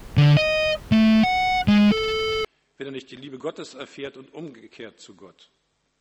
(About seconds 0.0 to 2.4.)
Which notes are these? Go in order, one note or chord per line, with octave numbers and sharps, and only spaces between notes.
D3
D#5
A3
F#5
G#3
A4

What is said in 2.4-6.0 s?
wenn er nicht die Liebe Gottes erfährt und umgekehrt zu Gott.